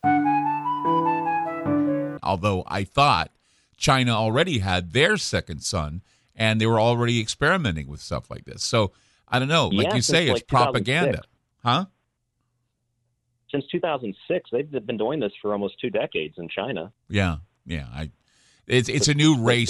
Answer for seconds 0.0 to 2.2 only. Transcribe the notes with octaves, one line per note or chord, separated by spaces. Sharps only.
D3 F#5
G#5
A5
B5
E3 B5
A5
G#5
E5
D3 D5
C#5